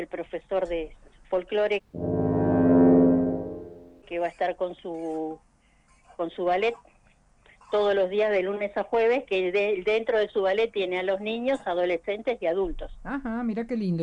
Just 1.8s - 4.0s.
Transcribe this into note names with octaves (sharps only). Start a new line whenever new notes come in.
G#1 F2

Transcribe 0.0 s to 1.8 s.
el profesor de folclore,